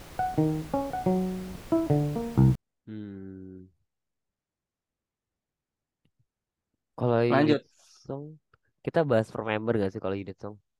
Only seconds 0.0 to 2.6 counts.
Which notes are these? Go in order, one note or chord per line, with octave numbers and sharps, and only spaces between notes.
F#5
D#3
C#4
F#5
F#3
E4
D3
A#3
C2